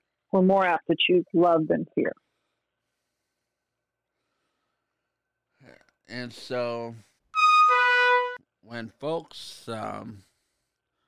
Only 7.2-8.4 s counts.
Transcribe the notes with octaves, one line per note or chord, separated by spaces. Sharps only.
D#6
B4